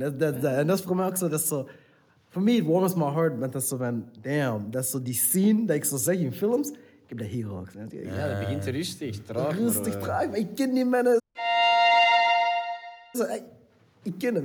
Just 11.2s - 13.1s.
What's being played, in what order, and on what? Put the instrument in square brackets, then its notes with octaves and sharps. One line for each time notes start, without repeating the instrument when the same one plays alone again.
[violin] F5 A#5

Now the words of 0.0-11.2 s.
Dat, dat, dat. En dat is voor mij ook zo, dat is zo... Voor mij, it warms my heart, maar dat is zo van, damn, dat is zo die scene dat ik zo zeg in films. Ik heb dat hier ook. Ja, dat begint rustig, traag. maar, Rustig, eh, traag, maar ik ken die mannen.